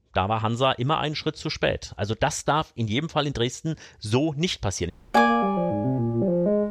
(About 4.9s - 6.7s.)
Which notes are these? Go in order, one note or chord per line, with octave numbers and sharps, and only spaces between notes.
A#3 D5 G#5 D6
A#3
G3
F3
G#2
C3
A#2
A#2
G3
F3
G#3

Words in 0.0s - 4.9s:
Da war Hansa immer einen Schritt zu spät. Also das darf in jedem Fall in Dresden so nicht passieren.